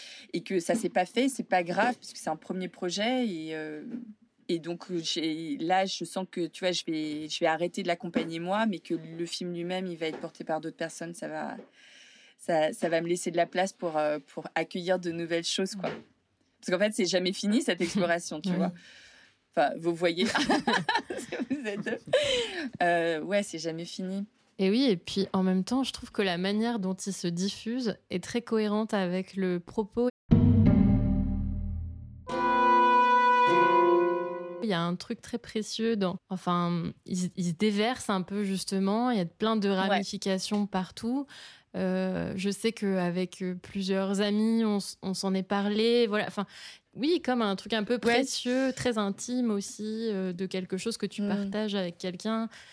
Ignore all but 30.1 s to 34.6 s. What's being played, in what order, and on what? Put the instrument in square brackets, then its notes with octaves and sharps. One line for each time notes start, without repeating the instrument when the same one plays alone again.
[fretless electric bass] G2 D#3 A3 B3
E1 A#2 G3 C4
[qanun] A#3 C4 F4 [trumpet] B4
[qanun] F3 F#3 F4